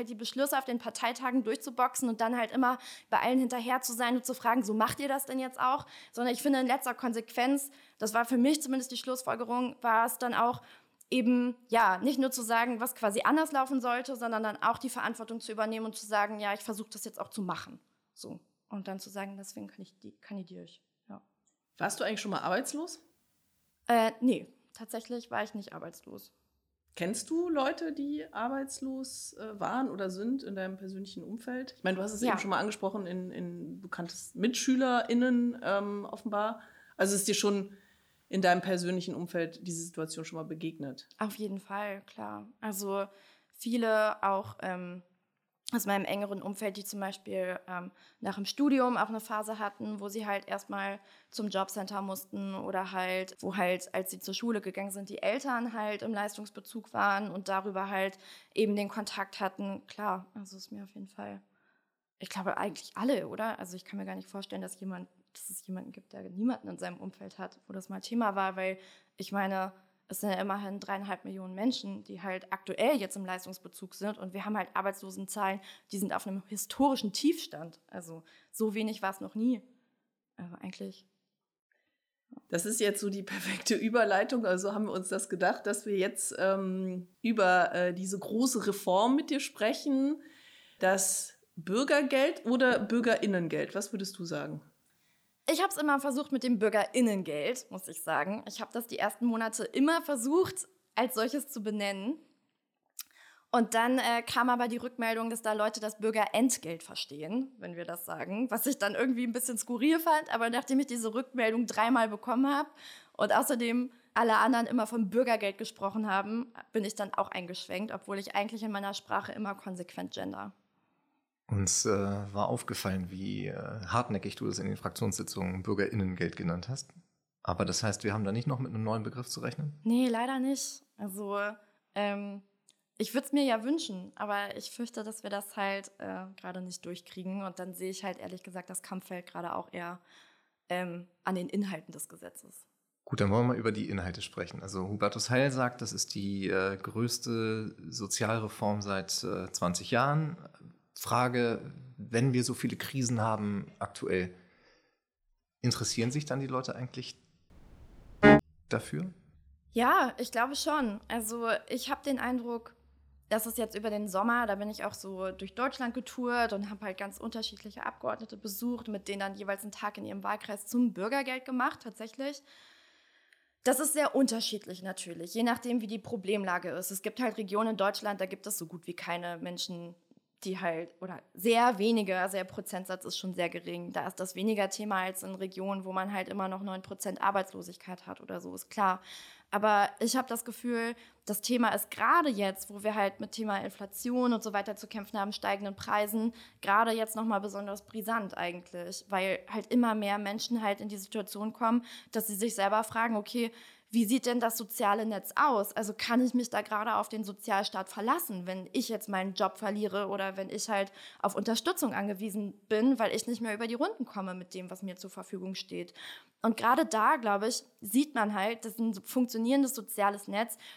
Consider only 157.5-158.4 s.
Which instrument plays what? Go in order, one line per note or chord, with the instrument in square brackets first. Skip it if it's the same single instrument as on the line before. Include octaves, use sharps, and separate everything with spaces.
[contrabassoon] D2 [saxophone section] D#3 G#3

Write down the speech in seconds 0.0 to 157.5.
halt die Beschlüsse auf den Parteitagen durchzuboxen und dann halt immer bei allen hinterher zu sein und zu fragen, so macht ihr das denn jetzt auch? Sondern ich finde in letzter Konsequenz, das war für mich zumindest die Schlussfolgerung, war es dann auch eben, ja, nicht nur zu sagen, was quasi anders laufen sollte, sondern dann auch die Verantwortung zu übernehmen und zu sagen, ja, ich versuche das jetzt auch zu machen. So. Und dann zu sagen, deswegen kann ich die, kandidiere ich. Warst du eigentlich schon mal arbeitslos? Äh, nee, tatsächlich war ich nicht arbeitslos. Kennst du Leute, die arbeitslos äh, waren oder sind in deinem persönlichen Umfeld? Ich meine, du hast es ja. eben schon mal angesprochen, in, in du kanntest MitschülerInnen ähm, offenbar. Also ist dir schon in deinem persönlichen Umfeld diese Situation schon mal begegnet? Auf jeden Fall, klar. Also viele auch ähm, aus meinem engeren Umfeld, die zum Beispiel ähm, nach dem Studium auch eine Phase hatten, wo sie halt erstmal zum Jobcenter mussten oder halt, wo halt, als sie zur Schule gegangen sind, die Eltern halt im Leistungsbezug waren und darüber halt eben den Kontakt hatten. Klar, also ist mir auf jeden Fall, ich glaube eigentlich alle, oder? Also ich kann mir gar nicht vorstellen, dass jemand, dass es jemanden gibt, der niemanden in seinem Umfeld hat, wo das mal Thema war, weil ich meine, es sind ja immerhin dreieinhalb Millionen Menschen, die halt aktuell jetzt im Leistungsbezug sind. Und wir haben halt Arbeitslosenzahlen, die sind auf einem historischen Tiefstand. Also so wenig war es noch nie. Aber eigentlich. Das ist jetzt so die perfekte Überleitung. Also haben wir uns das gedacht, dass wir jetzt ähm, über äh, diese große Reform mit dir sprechen. Das Bürgergeld oder Bürgerinnengeld? Was würdest du sagen? Ich habe es immer versucht mit dem Bürgerinnengeld, muss ich sagen. Ich habe das die ersten Monate immer versucht, als solches zu benennen. Und dann äh, kam aber die Rückmeldung, dass da Leute das Bürgerentgelt verstehen, wenn wir das sagen, was ich dann irgendwie ein bisschen skurril fand. Aber nachdem ich diese Rückmeldung dreimal bekommen habe und außerdem alle anderen immer vom Bürgergeld gesprochen haben, bin ich dann auch eingeschwenkt, obwohl ich eigentlich in meiner Sprache immer konsequent gender. Uns äh, war aufgefallen, wie äh, hartnäckig du es in den Fraktionssitzungen Bürgerinnengeld genannt hast. Aber das heißt, wir haben da nicht noch mit einem neuen Begriff zu rechnen? Nee, leider nicht. Also ähm, ich würde es mir ja wünschen, aber ich fürchte, dass wir das halt äh, gerade nicht durchkriegen. Und dann sehe ich halt ehrlich gesagt das Kampffeld gerade auch eher ähm, an den Inhalten des Gesetzes. Gut, dann wollen wir mal über die Inhalte sprechen. Also Hubertus Heil sagt, das ist die äh, größte Sozialreform seit äh, 20 Jahren. Frage, wenn wir so viele Krisen haben aktuell, interessieren sich dann die Leute eigentlich